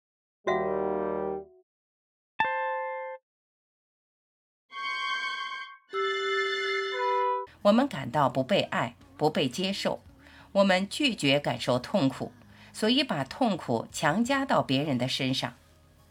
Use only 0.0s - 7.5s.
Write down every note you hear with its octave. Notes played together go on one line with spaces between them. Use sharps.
D#2 G3 F#4 E5 F#5
C5 A5
C6 C#6 G6
G4 E6 F#6 A6 C7
B4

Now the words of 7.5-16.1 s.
我们感到不被爱、不被接受，我们拒绝感受痛苦，所以把痛苦强加到别人的身上。